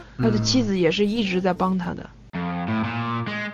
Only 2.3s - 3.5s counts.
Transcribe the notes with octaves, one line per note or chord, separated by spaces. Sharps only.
F2
A2
A#2
G#3